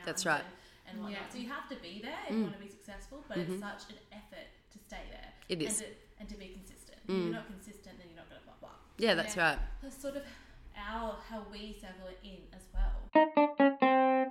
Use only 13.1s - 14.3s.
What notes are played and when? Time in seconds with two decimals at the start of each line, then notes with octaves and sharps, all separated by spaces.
13.15 D#4
13.37 D4
13.60 C#4
13.82 C4